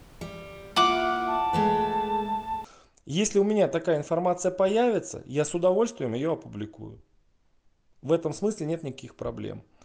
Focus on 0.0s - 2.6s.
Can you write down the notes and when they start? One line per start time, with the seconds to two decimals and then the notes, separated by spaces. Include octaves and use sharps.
0.21 G3
0.76 A#3 E4 F4 F#5 D6
1.28 A5
1.53 G#3 A3 B4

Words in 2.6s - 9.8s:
Если у меня такая информация появится, я с удовольствием ее опубликую. В этом смысле нет никаких проблем.